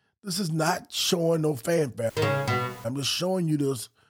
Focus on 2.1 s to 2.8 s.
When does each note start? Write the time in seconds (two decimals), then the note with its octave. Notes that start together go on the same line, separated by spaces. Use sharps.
2.17 D#3
2.22 C#3
2.48 B2